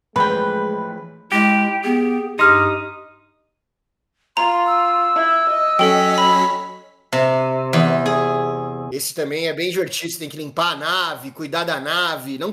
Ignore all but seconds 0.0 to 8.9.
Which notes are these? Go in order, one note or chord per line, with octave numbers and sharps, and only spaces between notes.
A2 E3 F3 G#3 B4 G5 B5
G#3 E4 G4
B3 G#4
G2 D#4 G4 C6 D#6 F6
F4 A#5 C6
E6
E4
D#5
F#3 C#4 A4 G5 B6
B5
C3
E2
G#4